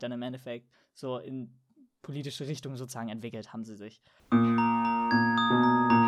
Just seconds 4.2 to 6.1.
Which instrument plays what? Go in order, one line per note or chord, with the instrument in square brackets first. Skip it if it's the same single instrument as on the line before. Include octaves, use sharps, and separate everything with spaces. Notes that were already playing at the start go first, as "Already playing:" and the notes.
[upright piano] A#2 [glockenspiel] D#6
[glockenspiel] A#5
A#5
[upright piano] A#2 [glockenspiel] G#6
[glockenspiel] D#6
[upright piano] B2
[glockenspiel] A#5
[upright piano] A#2 [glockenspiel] A#5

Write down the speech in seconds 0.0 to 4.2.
dann im Endeffekt so in politische Richtung sozusagen entwickelt haben sie sich.